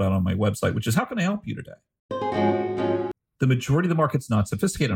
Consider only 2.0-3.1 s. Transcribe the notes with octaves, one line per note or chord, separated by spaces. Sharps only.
C5
G#4
G#2 F3 G#3 C#4 F#4
G#2 F3 G#3 C#4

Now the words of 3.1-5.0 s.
the majority of the market's not sophisticated.